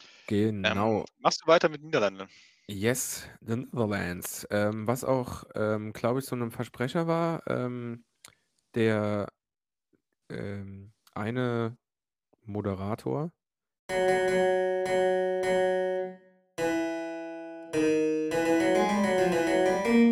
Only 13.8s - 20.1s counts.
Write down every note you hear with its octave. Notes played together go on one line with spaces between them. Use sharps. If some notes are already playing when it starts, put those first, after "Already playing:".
F#3
F#3
F#3
F#3
F#3
E3
D#3
E3
E3
F#3
G#3
G3
F#3
F3
E3
F#3
G3
A#3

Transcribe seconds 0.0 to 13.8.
Genau. Ähm, machst du weiter mit Niederlanden? Yes, the Netherlands. Ähm, was auch, ähm, glaube ich, so ein Versprecher war, ähm, der ähm, eine Moderator,